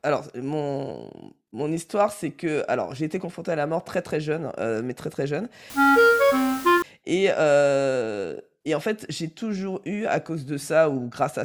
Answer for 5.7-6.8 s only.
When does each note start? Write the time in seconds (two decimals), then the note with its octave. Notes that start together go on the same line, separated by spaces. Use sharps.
5.77 C#4
5.96 A#4
6.20 C#5
6.32 C4
6.66 F4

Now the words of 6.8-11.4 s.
et euh, et en fait, j'ai toujours eu, à cause de ça, ou grâce à